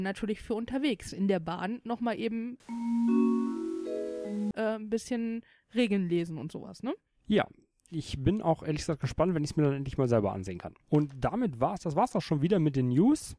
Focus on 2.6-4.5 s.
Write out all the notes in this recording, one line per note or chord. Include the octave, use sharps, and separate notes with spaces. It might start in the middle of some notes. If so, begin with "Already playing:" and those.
A#3
C#4 F#4
E4
G#4 B4 D#5
G#3